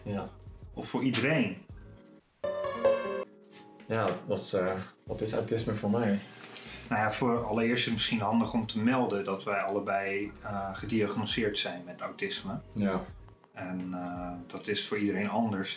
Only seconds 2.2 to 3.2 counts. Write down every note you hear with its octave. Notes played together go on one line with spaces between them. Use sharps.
F#2 D5
C#5
A#3
C5
G3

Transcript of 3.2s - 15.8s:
ja dat is, eh, wat is autisme voor mij? Nou ja, voor allereerst is het misschien handig om te melden dat wij allebei eh, gediagnoseerd zijn met autisme. Ja, En eh, dat is voor iedereen anders.